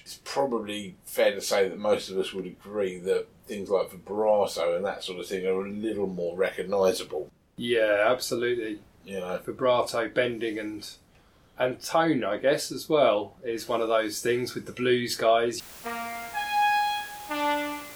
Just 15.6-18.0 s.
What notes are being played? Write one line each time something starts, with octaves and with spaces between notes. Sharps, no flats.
A#3
G#5
D4